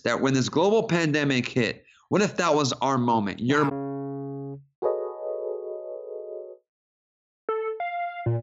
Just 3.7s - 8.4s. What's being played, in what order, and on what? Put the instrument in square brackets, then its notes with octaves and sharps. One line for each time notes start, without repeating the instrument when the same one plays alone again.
[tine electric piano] C#3
[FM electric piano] F#4 G#4 A4 B4 C#5 D#5
[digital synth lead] A4
F5
A#2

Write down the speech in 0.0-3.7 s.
That when this global pandemic hit, what if that was our moment, your wow.